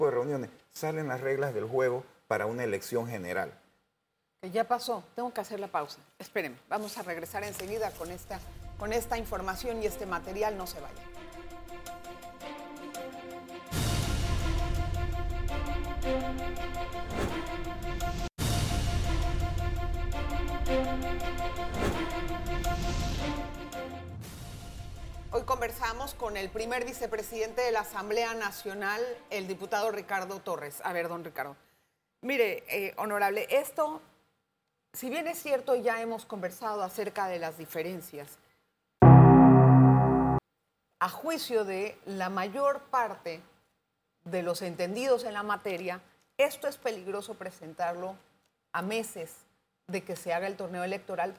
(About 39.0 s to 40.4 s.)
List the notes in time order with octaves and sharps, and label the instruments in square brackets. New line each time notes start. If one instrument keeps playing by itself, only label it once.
[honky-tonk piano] C2 C3 E3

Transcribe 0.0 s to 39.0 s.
de reuniones salen las reglas del juego para una elección general. Ya pasó, tengo que hacer la pausa. Espérenme, vamos a regresar enseguida con esta, con esta información y este material, no se vaya. Hoy conversamos con el primer vicepresidente de la Asamblea Nacional, el diputado Ricardo Torres. A ver, don Ricardo. Mire, eh, honorable, esto, si bien es cierto, ya hemos conversado acerca de las diferencias,